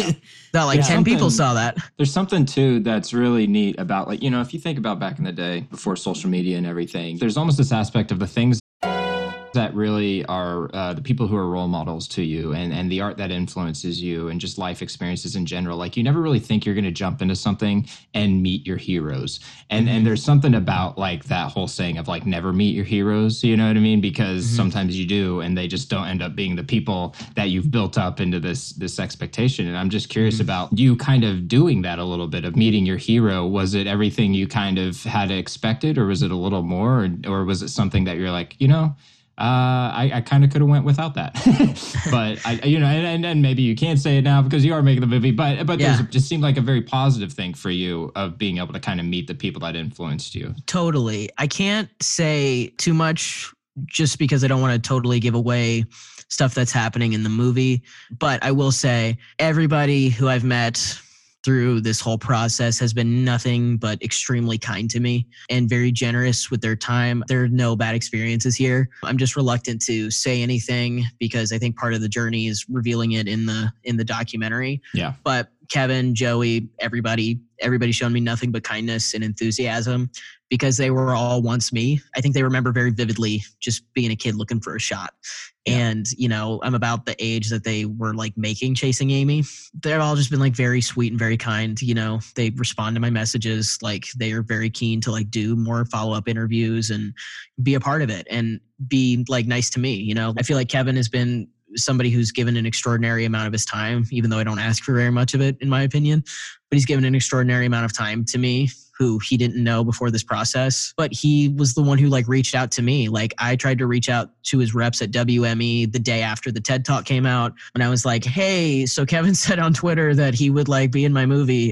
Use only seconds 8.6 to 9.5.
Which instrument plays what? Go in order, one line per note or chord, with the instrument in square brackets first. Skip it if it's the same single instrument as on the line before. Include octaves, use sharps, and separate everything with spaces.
[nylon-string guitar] E2 F#3 C#5 [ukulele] G#4 D#5 F#5 [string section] B4 [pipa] F5